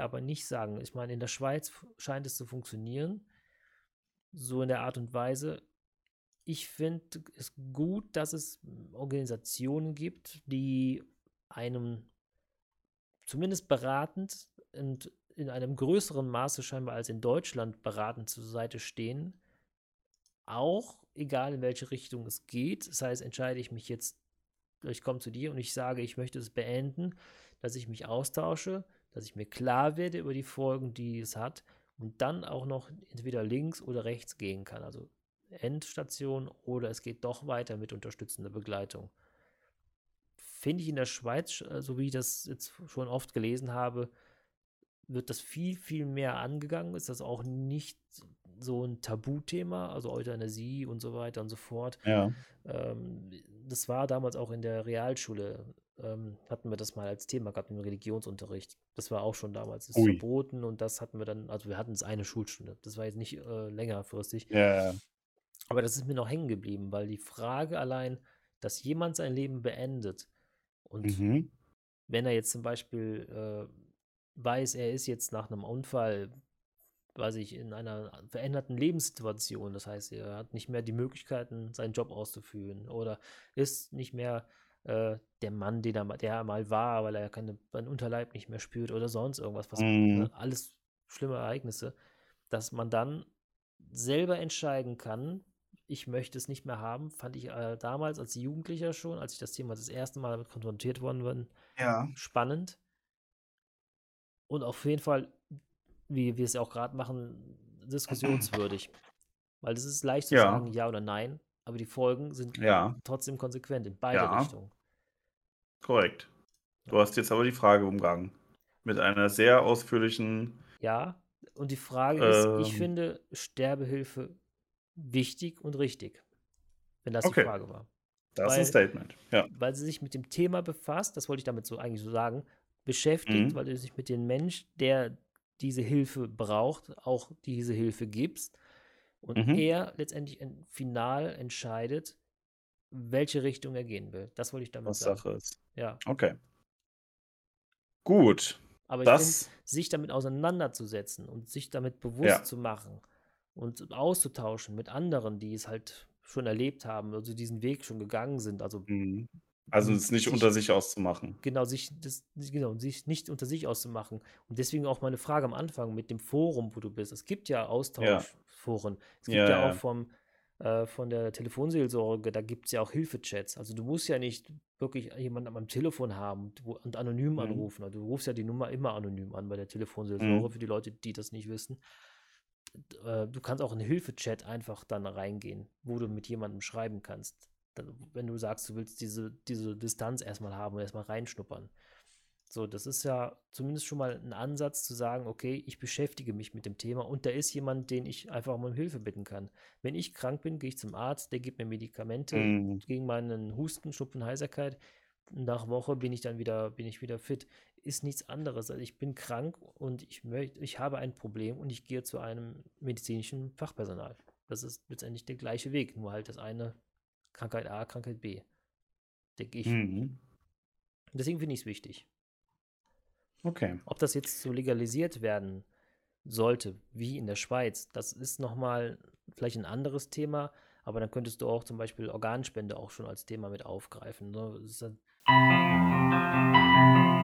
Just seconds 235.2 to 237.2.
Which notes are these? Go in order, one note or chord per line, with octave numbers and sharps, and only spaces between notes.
C3 B5
F3
F2
C3
F3
C3
F2 B5
C3
F3